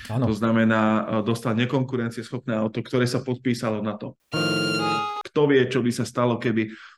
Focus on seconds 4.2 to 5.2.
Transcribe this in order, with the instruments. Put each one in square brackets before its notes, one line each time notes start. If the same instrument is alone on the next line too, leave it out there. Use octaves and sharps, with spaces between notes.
[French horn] A2 [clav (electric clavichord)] D#3 F3 [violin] F6
[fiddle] G#4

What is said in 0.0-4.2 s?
Ano. To znamená, dostal nekonkurencieschopné auto, ktoré sa podpísalo na to.